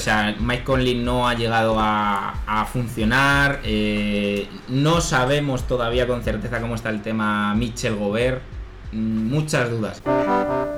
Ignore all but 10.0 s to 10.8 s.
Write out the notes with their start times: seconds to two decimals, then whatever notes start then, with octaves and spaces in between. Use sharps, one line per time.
10.06 C3 D4
10.26 G3 B3
10.47 C3